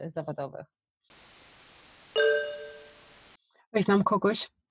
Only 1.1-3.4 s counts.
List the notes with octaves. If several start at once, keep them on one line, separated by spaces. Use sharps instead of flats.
A4 D5 G6